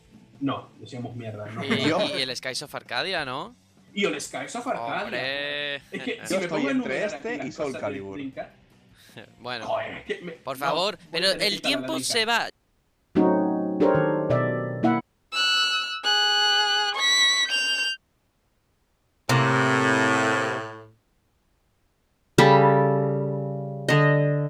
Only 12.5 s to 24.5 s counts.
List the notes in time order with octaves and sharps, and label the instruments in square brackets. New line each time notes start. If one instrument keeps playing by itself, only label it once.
[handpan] F#3 A3 C4 C#4 D#4 F#4
D4 G4 A4 A#4 C5 C#5
D#3
B2 D5 E5
A#3 E4 E5 F#5
[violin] E6 F#6
G#4 F#6
C#6 B6
G6 F7
[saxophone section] A2 [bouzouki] C3 A#3
[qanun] C#3 G3 A4 B5
D3 D#5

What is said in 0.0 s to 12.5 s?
No, decíamos mierda. No. Y, Yo- y el Skies of Arcadia, ¿no? Y el Skies of Arcadia. Hombre. Es que Yo si me estoy pongo entre este y Soul Calibur. Dreamcast, bueno. joder, me- Por favor, pero el tiempo se va.